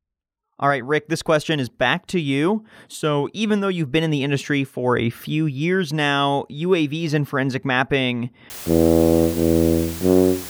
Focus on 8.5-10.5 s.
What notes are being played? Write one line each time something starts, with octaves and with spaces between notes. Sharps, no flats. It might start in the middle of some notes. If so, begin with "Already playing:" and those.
E2
E2
F#2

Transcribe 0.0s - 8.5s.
All right, Rick, this question is back to you. So, even though you've been in the industry for a few years now, UAVs and forensic mapping